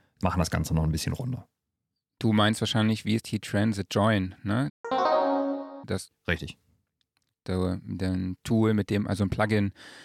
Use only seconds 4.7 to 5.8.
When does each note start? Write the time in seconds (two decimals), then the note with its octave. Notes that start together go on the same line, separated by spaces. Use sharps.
4.84 A#4
4.91 C4
4.98 F#4
5.05 D#4
5.12 C#4